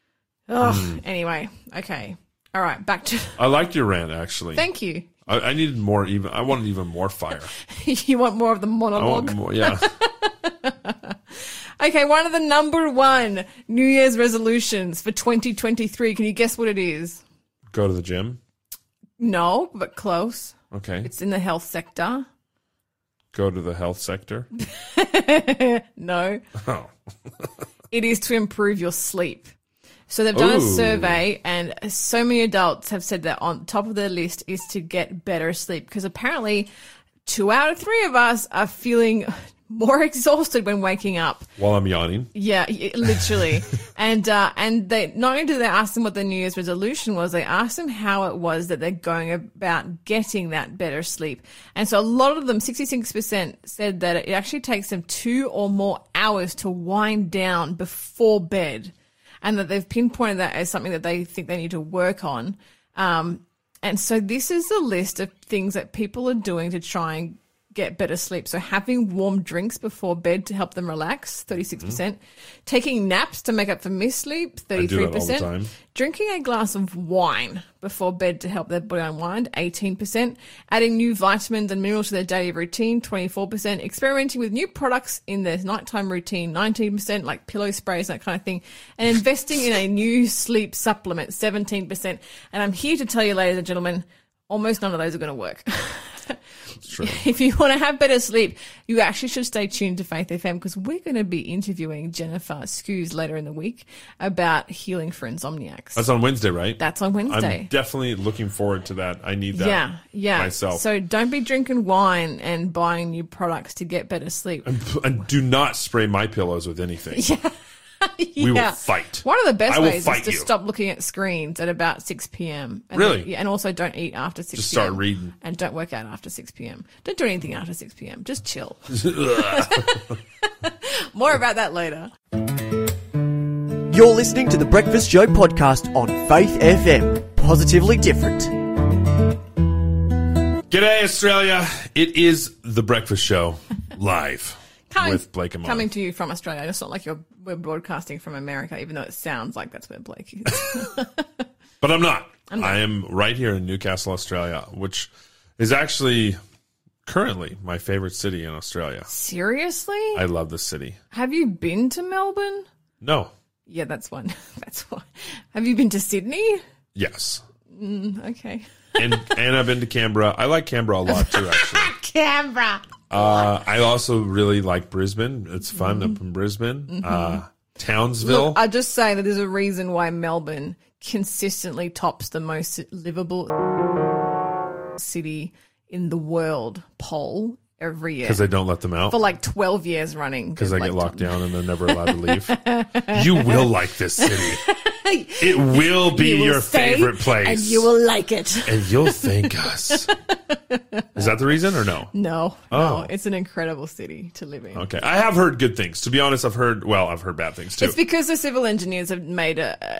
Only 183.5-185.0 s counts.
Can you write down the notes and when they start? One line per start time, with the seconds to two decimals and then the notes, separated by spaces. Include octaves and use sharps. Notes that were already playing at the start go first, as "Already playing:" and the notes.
Already playing: D#3 C#4 F4 A4 C#5 F#5
183.58 F#3
183.78 F3
183.95 D#3 F#4 A4 C#5 F#5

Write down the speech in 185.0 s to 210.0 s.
city in the world poll every year because they don't let them out. for like 12 years running. because they get locked down and they're never allowed to leave. you will like this city. It will be You will your favorite place. and you will like it. And you'll thank us. Is that the reason or no? No, Oh. no, it's an incredible city to live in. Okay. I have heard good things. To be honest, I've heard, well, I've heard bad things too. It's because the civil engineers have made a,